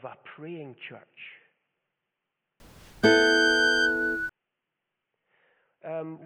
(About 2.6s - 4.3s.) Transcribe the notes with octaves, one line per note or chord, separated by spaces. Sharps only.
B3 E4 A4 F#6 G6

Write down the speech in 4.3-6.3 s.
Um,